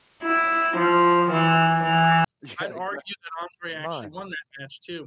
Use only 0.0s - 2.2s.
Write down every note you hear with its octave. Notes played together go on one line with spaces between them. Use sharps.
E4
F3
E3
E3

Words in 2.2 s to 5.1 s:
Yeah, I'd exactly. argue that Andre actually Mine. won that match too.